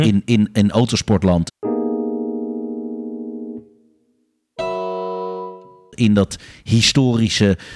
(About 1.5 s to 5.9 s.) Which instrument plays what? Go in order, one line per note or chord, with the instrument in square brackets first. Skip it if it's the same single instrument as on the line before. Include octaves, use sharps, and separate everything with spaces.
[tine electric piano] A#3 B3 D#4 G4 G#4
[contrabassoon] F#3 [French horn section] A#4 [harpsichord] E5 [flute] B5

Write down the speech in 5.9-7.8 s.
In dat historische,